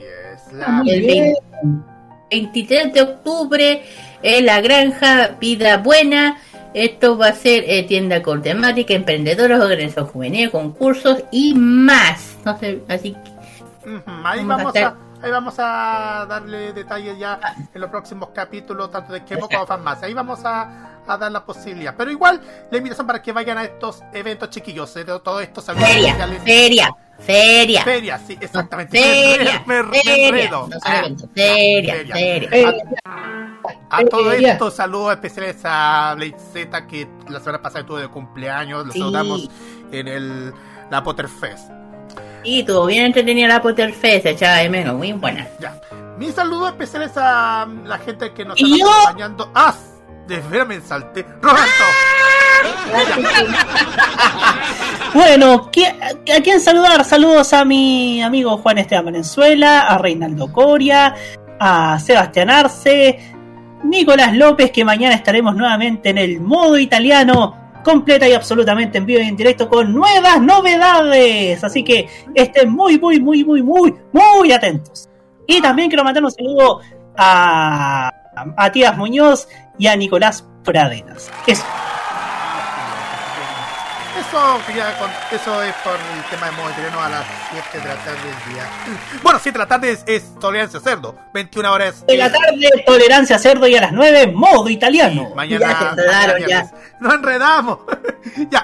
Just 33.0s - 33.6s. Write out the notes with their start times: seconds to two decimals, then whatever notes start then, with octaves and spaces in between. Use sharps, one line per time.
33.06 F#3
33.11 F3
33.17 E4
33.23 A3